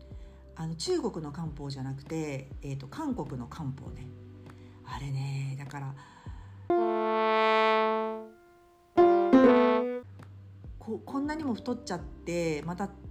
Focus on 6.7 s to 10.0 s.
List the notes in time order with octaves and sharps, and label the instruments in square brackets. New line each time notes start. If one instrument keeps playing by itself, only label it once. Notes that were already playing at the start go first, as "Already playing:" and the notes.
Already playing: [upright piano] F4
[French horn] A3
[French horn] G3 [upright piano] F4
[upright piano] C4
[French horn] A3 [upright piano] B3